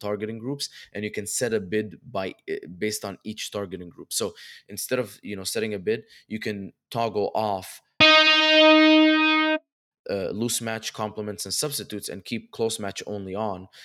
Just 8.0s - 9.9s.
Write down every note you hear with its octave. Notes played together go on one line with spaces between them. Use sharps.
D#4 D#5